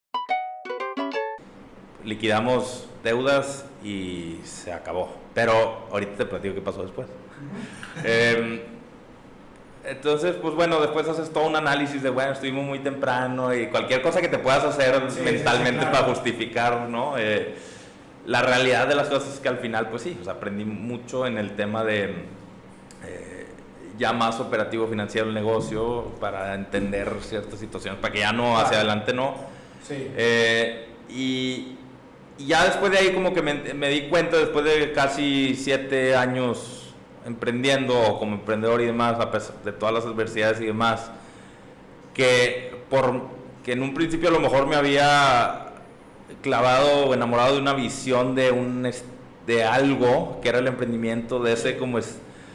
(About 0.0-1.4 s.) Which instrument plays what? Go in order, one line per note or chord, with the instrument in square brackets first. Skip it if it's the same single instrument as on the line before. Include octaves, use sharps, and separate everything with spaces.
[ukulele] B5
D#5 F#5
F#4 B4
G4 C5
C#4 G4 E5 B5
A4 C#5 A5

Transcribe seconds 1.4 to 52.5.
liquidamos deudas y se acabó. Pero ahorita te platico qué pasó después. Em, entonces, pues bueno, después haces todo un análisis de, bueno, estuvimos muy temprano y cualquier cosa que te puedas hacer mentalmente para justificar, ¿no? Eh, la realidad de las cosas es que al final, pues sí, aprendí mucho en el tema de eh, ya más operativo financiero el negocio para entender ciertas situaciones, para que ya no, hacia adelante no. Sí. Eh, y, ya después de ahí como que me, di cuenta, después de casi siete años emprendiendo como emprendedor y demás, a pesar de todas las adversidades y demás, que, por, que en un principio a lo mejor me había clavado o enamorado de una visión de un de algo que era el emprendimiento, de ese como es